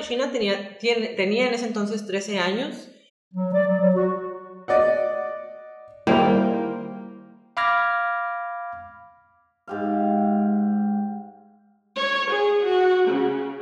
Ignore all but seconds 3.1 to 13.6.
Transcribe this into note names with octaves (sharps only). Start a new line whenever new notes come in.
F#3
D5
F#3
F#3
F#4
D5 D#5 F#5
D#3 G3 A#3 E4 A#4 C5 G5
F5 B5 D6 F6 G#6 A#6
G#2 G4 F5
C#5
G#4
F#4
C#3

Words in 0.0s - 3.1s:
Sheena tenía, tenía en ese entonces 13 años